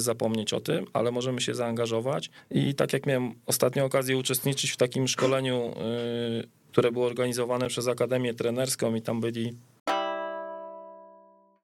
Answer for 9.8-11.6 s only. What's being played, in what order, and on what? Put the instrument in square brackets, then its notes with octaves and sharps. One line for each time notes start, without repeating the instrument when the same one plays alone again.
[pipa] G3 E4